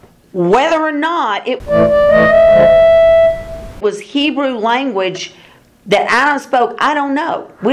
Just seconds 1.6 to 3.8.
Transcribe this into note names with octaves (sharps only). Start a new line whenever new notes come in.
A2 E3 A3 D5
D5
A2 E3 A3 D#5
E5
F#2 D3 F3 G#3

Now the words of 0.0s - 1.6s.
whether or not it